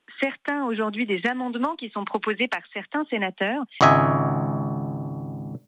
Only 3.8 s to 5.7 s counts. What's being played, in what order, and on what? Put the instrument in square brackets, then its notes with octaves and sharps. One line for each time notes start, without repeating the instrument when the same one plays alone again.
[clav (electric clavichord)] G#1 C#2 D#5 E5 G#5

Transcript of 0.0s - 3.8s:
certains aujourd'hui des amendements qui sont proposés par certains sénateurs,